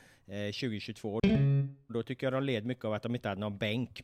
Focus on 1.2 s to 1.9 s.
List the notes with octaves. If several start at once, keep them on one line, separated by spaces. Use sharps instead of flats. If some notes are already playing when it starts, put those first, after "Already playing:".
G3
A3
C#3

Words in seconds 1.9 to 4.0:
Då tycker jag de led mycket av att de inte hade någon bänk.